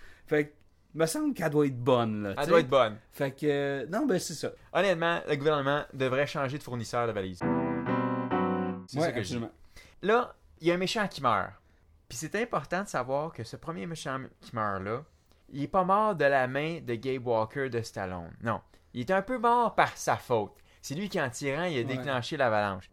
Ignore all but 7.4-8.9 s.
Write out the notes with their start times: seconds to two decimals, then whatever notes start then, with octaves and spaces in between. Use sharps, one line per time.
7.41 E2 C3 E3 G3 B3
7.86 B2 G3 C4
8.31 G2 F#3 C4 F#4 B4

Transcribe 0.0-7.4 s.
Fait que, me semble qu'elle doit être bonne. Là, Elle doit être bonne. Fait que, euh, non, ben c'est ça. Honnêtement, le gouvernement devrait changer de fournisseur de valise.